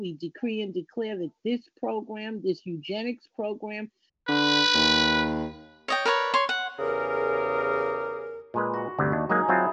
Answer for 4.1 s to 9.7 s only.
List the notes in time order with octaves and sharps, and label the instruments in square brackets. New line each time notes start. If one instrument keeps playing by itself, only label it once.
[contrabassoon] D3 [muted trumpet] B4
[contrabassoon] D#2
[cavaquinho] C#5 D#5 G5
A#4 B4 C#5 D5
C#5 C6
F#5
[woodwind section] E2 C#3 G4 G#4 A#4
[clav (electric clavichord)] A#2 G#3 B4
[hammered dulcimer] F#4
[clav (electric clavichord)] G1 D2 C3
D#2 D4
[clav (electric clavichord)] F#3 G#3 A#3 [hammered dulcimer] D#4 G#4
[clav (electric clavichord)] F#3 C4 F4 [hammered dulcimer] E4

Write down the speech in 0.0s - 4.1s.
We decree and declare that this program, this eugenics program,